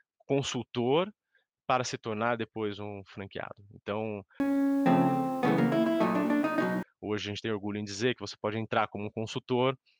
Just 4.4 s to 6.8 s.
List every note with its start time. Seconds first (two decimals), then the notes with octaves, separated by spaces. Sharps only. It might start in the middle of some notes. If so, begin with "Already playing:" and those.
Already playing: C#4
4.86 F2 C#3 F3 A3 C4
5.43 F#2 C#3 E3 A3 B3
5.58 A#3
5.72 E4
5.86 E4
6.00 A#2 F#3 A3 D#4
6.15 D4
6.30 D4
6.44 D#4
6.58 B2 F#3 D#4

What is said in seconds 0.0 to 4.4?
consultor para se tornar depois um franqueado. Então,